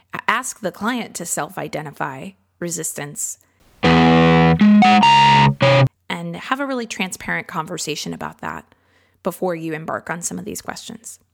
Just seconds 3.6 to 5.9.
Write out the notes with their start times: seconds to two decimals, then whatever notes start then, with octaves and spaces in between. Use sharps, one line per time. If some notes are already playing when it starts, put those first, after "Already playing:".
3.84 E2 B3
4.61 G#3
4.82 G#3 F#5
5.03 C#2 A#5
5.62 C3 C#5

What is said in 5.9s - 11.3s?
and have a really transparent conversation about that before you embark on some of these questions.